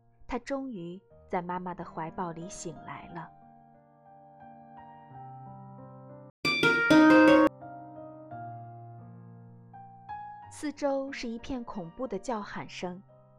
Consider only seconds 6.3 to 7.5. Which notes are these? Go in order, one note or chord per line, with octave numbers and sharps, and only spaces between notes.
D6
A#4
D#4
C5
C#5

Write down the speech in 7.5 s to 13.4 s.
四周是一片恐怖的叫喊声，